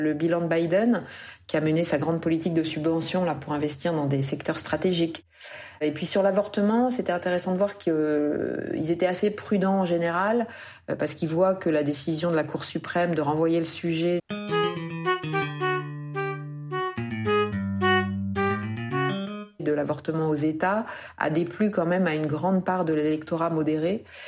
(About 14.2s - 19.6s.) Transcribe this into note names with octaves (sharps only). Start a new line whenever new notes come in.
G#3
E3 G#4
F3
E3
E3
F#4
D#3
G4
D3
F#4
G4
F#4
A#2
A2
G#2 G#4
G2
F#4
G2 G4
G#2
A2
A#2
C#3 F#4
G3
G#3